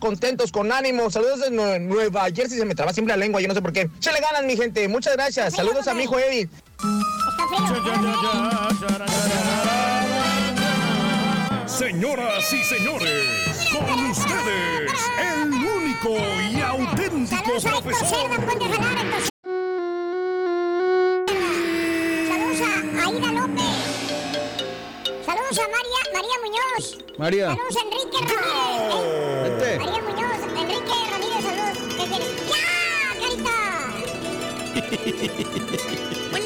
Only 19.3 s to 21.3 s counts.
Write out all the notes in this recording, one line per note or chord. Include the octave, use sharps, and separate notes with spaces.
F#4
F4
F#4
F4
F#4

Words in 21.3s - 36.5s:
Saludos a Aida López. Saludos a María, María Muñoz. María. Saludos a Enrique Ramírez. Eh. María Muñoz, Enrique Ramírez, saludos. ¡Ya, carita! Buen